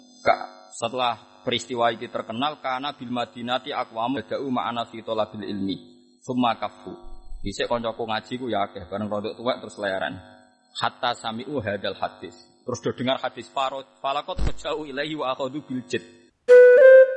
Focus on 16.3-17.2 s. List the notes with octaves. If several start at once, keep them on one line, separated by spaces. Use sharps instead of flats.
B4
D5
C5